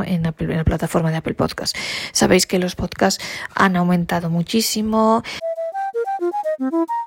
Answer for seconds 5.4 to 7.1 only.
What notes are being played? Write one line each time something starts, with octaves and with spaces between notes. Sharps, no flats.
E5
E5
G5
A#4
G5
F4
G#5
D#5
C4
E4
A#5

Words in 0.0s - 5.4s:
en, Apple, en la plataforma de Apple Podcasts. Sabéis que los podcasts han aumentado muchísimo,